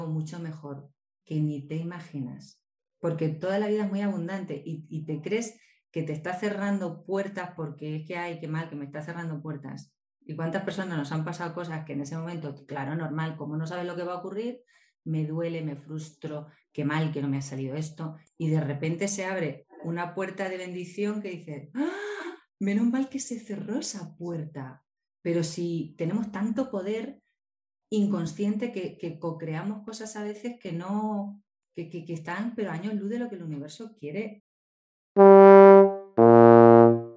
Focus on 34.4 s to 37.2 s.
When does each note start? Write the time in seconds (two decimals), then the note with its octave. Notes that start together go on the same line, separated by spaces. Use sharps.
35.18 G3
36.18 A#2